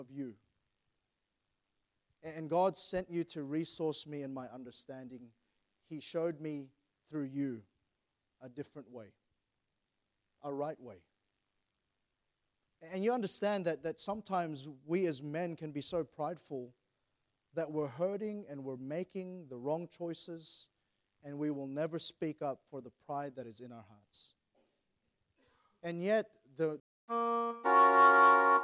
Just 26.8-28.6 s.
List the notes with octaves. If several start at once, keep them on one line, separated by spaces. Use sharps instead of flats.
A#3
C#4 F4 F#4 A#4